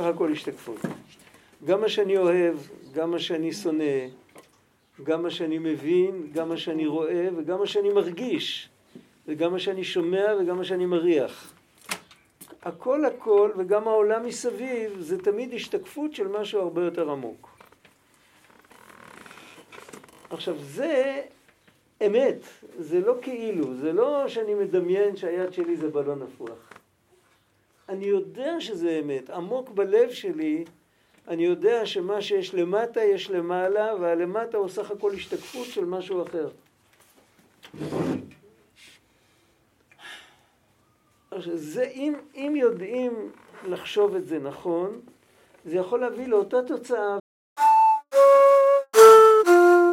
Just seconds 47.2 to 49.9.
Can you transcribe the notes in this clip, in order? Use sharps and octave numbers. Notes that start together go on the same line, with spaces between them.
A5
C#5
A4
F4